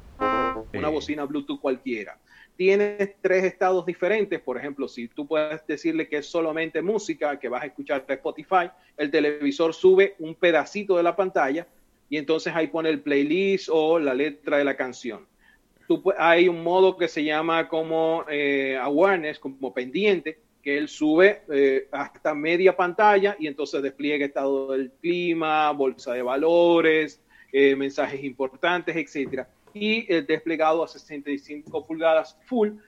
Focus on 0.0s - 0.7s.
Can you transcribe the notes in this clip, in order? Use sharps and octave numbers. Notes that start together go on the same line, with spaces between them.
G#2 C4
A2
B2
A#2
A2